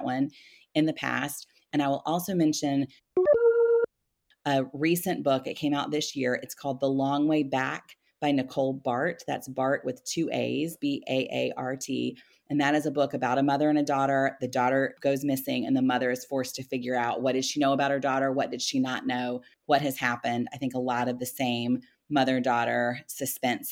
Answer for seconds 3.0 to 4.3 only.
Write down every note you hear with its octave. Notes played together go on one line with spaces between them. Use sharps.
F#4
D5
A#4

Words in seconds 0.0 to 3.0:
one in the past. And I will also mention